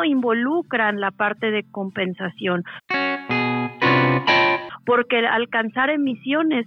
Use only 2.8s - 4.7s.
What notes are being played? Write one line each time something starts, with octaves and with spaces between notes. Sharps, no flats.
C#4 F#4
B2 G#4
C3 C#4 D4 F4 F#4 B4
F4 C#5 D#5 G5 A5 B5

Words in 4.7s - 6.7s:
porque alcanzar emisiones